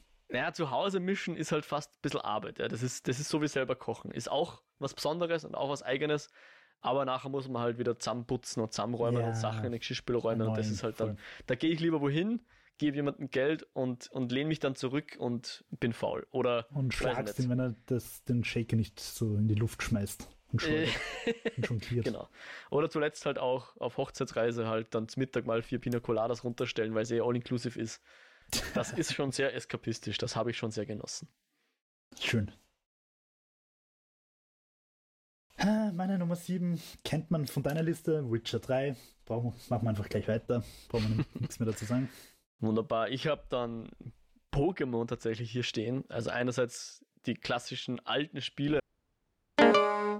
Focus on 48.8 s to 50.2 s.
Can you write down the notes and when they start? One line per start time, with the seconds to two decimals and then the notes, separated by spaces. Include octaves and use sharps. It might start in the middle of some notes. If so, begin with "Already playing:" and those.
49.59 G#3 A#3 D4
49.74 D5